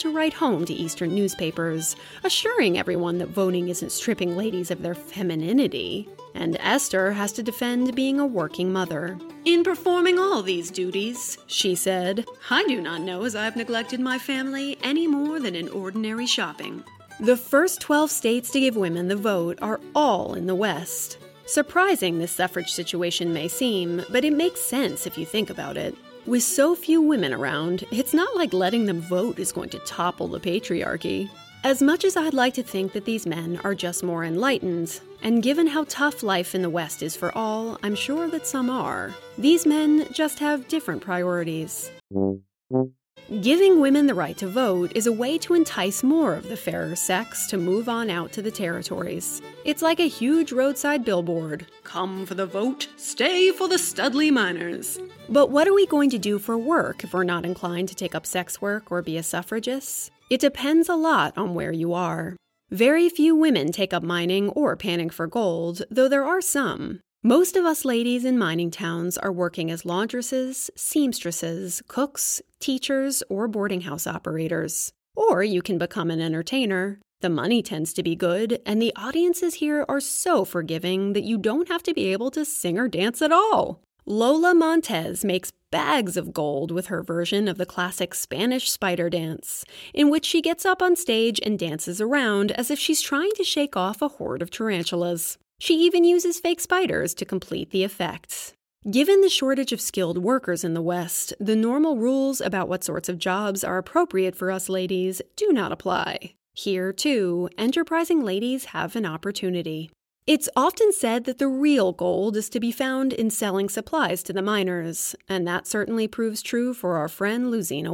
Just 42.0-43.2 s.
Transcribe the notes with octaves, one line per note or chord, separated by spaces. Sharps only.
G2
C3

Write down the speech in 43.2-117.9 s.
Giving women the right to vote is a way to entice more of the fairer sex to move on out to the territories. It's like a huge roadside billboard Come for the vote, stay for the Studley miners. But what are we going to do for work if we're not inclined to take up sex work or be a suffragist? It depends a lot on where you are. Very few women take up mining or panning for gold, though there are some. Most of us ladies in mining towns are working as laundresses, seamstresses, cooks, teachers, or boarding house operators. Or you can become an entertainer. The money tends to be good, and the audiences here are so forgiving that you don't have to be able to sing or dance at all. Lola Montez makes bags of gold with her version of the classic Spanish spider dance, in which she gets up on stage and dances around as if she's trying to shake off a horde of tarantulas. She even uses fake spiders to complete the effects. Given the shortage of skilled workers in the West, the normal rules about what sorts of jobs are appropriate for us ladies do not apply. Here, too, enterprising ladies have an opportunity. It's often said that the real gold is to be found in selling supplies to the miners, and that certainly proves true for our friend Luzena